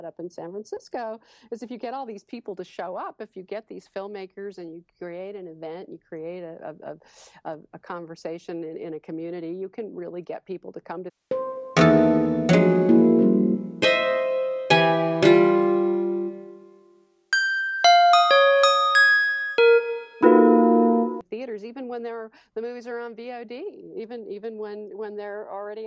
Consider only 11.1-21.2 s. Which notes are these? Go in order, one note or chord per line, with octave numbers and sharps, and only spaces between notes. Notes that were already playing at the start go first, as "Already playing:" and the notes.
C5
E2 D#3 E3 A#3 D#4 A4
F3 F#3 G#3 D4
A3 F#4
A#3 E4
G3 C#4 C5
C5 D#5 E5
E3 E4 G4 G#5
G3 F4
G6
F5
D#6
C#5
D#6
G#6
A#4
A#3 D#4 F4 F#4 A4 B4 B5